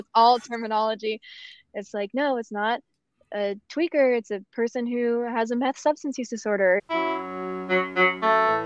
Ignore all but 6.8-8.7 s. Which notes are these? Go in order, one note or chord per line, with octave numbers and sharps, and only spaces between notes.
F#2 F#3 E4
F#3
F#3
A3
A2 E3